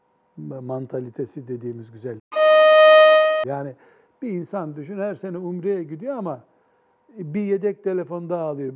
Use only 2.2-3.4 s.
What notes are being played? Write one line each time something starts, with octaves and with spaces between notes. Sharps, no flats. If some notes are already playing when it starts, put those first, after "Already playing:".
D#5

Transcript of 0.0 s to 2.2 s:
mantalitesi dediğimiz güzel.